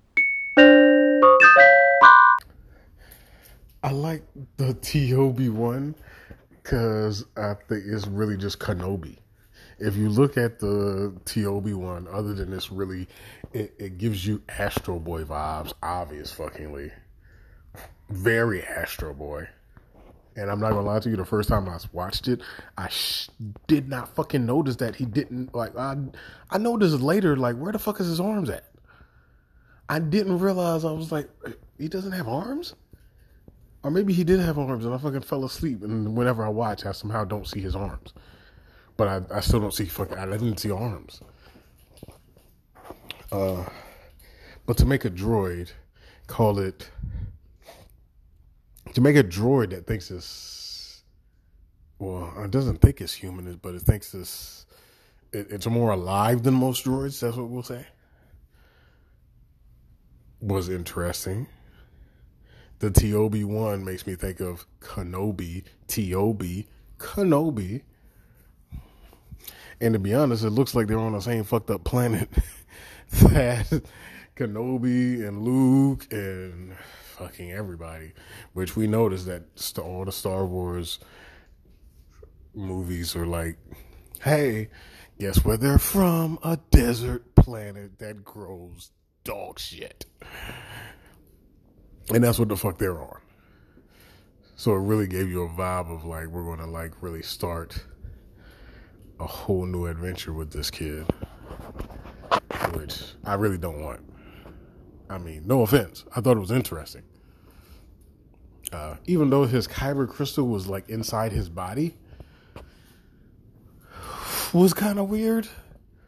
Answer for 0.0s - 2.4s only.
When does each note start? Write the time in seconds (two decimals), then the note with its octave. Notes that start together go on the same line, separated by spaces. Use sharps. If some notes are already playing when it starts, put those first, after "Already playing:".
0.17 C#7
0.57 D4 C5 D5 G6 A#6 F7
1.22 C5 C#6 D#6
1.40 D#6 G6 A6 E7
1.56 C#5 F5 G6 B6
2.01 B5 C6 D6 F#6 G6